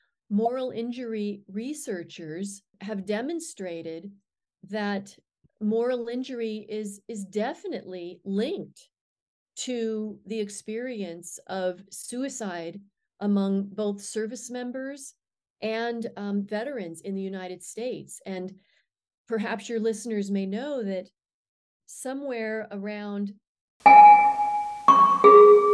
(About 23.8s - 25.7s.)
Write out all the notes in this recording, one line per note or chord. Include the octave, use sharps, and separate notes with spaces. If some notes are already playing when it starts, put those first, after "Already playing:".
G#5
C#6
G#4